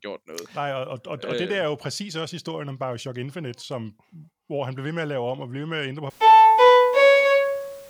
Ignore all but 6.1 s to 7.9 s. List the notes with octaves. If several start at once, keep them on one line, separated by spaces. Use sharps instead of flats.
A4
B4
C#5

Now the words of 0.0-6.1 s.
gjort noget. Nej, og, og, og, og det der er jo præcis også historien om Bioshock Infinite, som hvor han blev ved med at lave om, og blev ved med at ændre på,